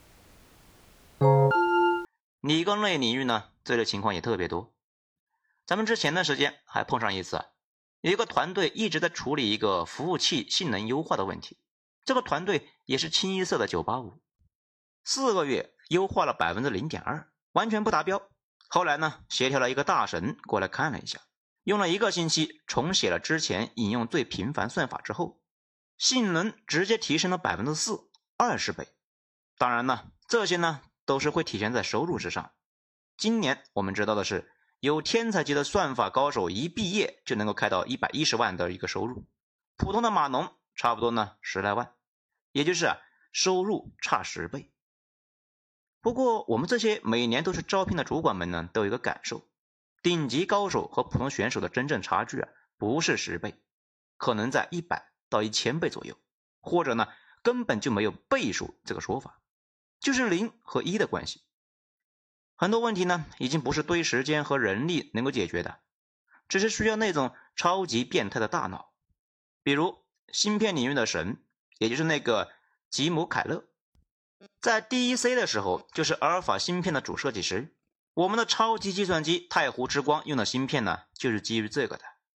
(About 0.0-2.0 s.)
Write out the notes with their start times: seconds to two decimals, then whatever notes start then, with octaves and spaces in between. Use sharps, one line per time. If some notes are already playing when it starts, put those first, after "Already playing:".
1.21 C#3 G#4 C5 A#5
1.51 F4 A5 F6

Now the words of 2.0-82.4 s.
理工类领域呢，这类情况也特别多。咱们之前的时间还碰上一次，有一个团队一直在处理一个服务器性能优化的问题，这个团队也是清一色的九八五。四个月优化了百分之零点二，完全不达标。后来呢，协调了一个大神过来看了一下，用了一个星期重写了之前引用最频繁算法之后，性能直接提升了百分之四，二十倍。当然呢，这些呢都是会体现在收入之上。今年我们知道的是，有天才级的算法高手一毕业就能够开到一百一十万的一个收入，普通的码农差不多呢十来万，也就是收入差十倍。不过，我们这些每年都是招聘的主管们呢，都有一个感受：顶级高手和普通选手的真正差距啊，不是十倍，可能在一百到一千倍左右，或者呢，根本就没有倍数这个说法，就是零和一的关系。很多问题呢，已经不是堆时间和人力能够解决的，只是需要那种超级变态的大脑，比如芯片领域的神，也就是那个吉姆·凯勒。在 DEC 的时候，就是阿尔法芯片的主设计师。我们的超级计算机太湖之光用的芯片呢，就是基于这个的。